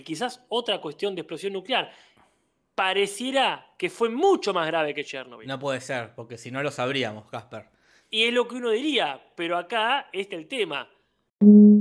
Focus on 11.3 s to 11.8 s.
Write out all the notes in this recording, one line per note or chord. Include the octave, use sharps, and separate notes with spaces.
G#3